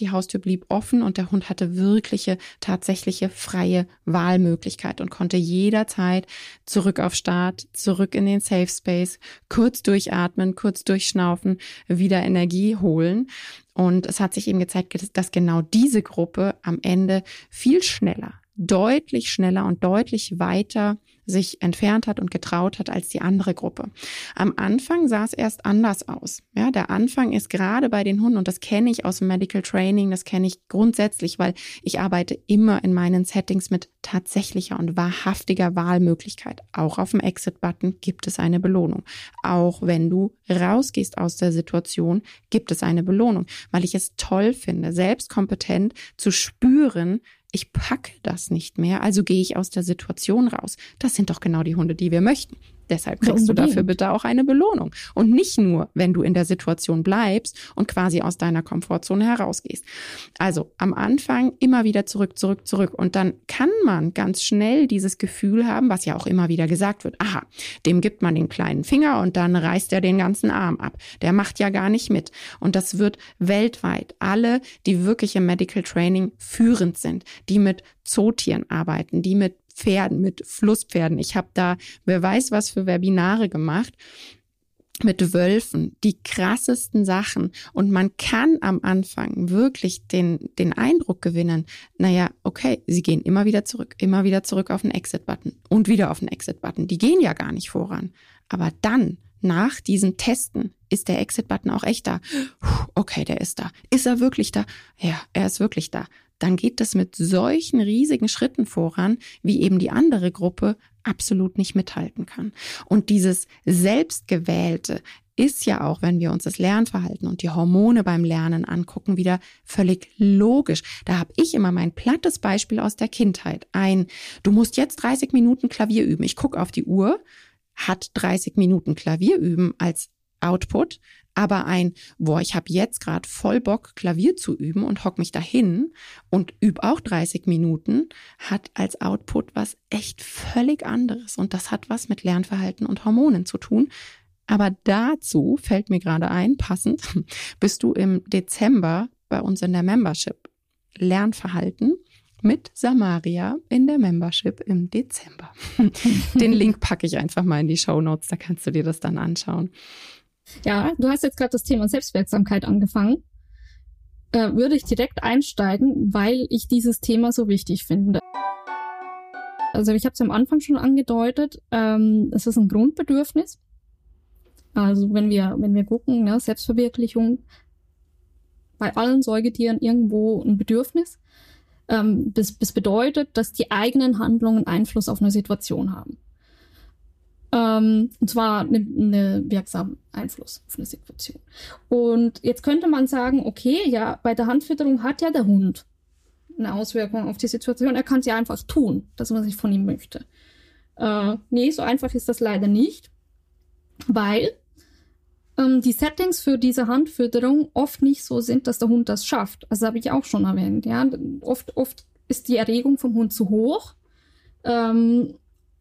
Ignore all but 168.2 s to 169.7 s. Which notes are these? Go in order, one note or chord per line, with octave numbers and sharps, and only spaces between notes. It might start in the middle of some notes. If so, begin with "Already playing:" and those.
Already playing: F#4
D5 G5 B5
F#4 F#5 A5
F#4
G4 F#5
A5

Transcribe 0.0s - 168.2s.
Die Haustür blieb offen und der Hund hatte wirkliche, tatsächliche freie Wahlmöglichkeit und konnte jederzeit zurück auf Start, zurück in den Safe Space, kurz durchatmen, kurz durchschnaufen, wieder Energie holen. Und es hat sich eben gezeigt, dass genau diese Gruppe am Ende viel schneller deutlich schneller und deutlich weiter sich entfernt hat und getraut hat als die andere Gruppe. Am Anfang sah es erst anders aus. Ja, der Anfang ist gerade bei den Hunden und das kenne ich aus dem Medical Training, das kenne ich grundsätzlich, weil ich arbeite immer in meinen Settings mit tatsächlicher und wahrhaftiger Wahlmöglichkeit. Auch auf dem Exit-Button gibt es eine Belohnung. Auch wenn du rausgehst aus der Situation, gibt es eine Belohnung, weil ich es toll finde, selbstkompetent zu spüren, ich packe das nicht mehr, also gehe ich aus der Situation raus. Das sind doch genau die Hunde, die wir möchten. Deshalb kriegst ja, du dafür bitte auch eine Belohnung. Und nicht nur, wenn du in der Situation bleibst und quasi aus deiner Komfortzone herausgehst. Also am Anfang immer wieder zurück, zurück, zurück. Und dann kann man ganz schnell dieses Gefühl haben, was ja auch immer wieder gesagt wird. Aha, dem gibt man den kleinen Finger und dann reißt er den ganzen Arm ab. Der macht ja gar nicht mit. Und das wird weltweit alle, die wirklich im Medical Training führend sind, die mit Zootieren arbeiten, die mit Pferden, mit Flusspferden. Ich habe da, wer weiß was für Webinare gemacht. mit Wölfen die krassesten Sachen und man kann am Anfang wirklich den, den Eindruck gewinnen, naja, okay, sie gehen immer wieder zurück, immer wieder zurück auf den Exit-Button und wieder auf den Exit-Button. Die gehen ja gar nicht voran. Aber dann, nach diesen Testen, ist der Exit-Button auch echt da. Okay, der ist da. Ist er wirklich da? Ja, er ist wirklich da. Dann geht das mit solchen riesigen Schritten voran, wie eben die andere Gruppe absolut nicht mithalten kann. Und dieses selbstgewählte ist ja auch, wenn wir uns das Lernverhalten und die Hormone beim Lernen angucken, wieder völlig logisch. Da habe ich immer mein plattes Beispiel aus der Kindheit. Ein, du musst jetzt 30 Minuten Klavier üben. Ich gucke auf die Uhr, hat 30 Minuten Klavier üben als Output, aber ein, boah, ich habe jetzt gerade voll Bock, Klavier zu üben und hock mich dahin und üb auch 30 Minuten, hat als Output was echt völlig anderes. Und das hat was mit Lernverhalten und Hormonen zu tun. Aber dazu fällt mir gerade ein, passend, bist du im Dezember bei uns in der Membership Lernverhalten mit Samaria in der Membership im Dezember. Den Link packe ich einfach mal in die Show Notes, da kannst du dir das dann anschauen. Ja, du hast jetzt gerade das Thema Selbstwirksamkeit angefangen. Äh, würde ich direkt einsteigen, weil ich dieses Thema so wichtig finde.